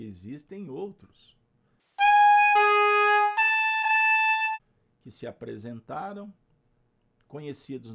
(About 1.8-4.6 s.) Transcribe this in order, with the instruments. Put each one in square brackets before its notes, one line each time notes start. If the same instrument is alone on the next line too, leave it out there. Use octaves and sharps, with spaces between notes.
[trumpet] G#5
G#4
A5
A5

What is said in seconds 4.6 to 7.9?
que se apresentaram conhecidos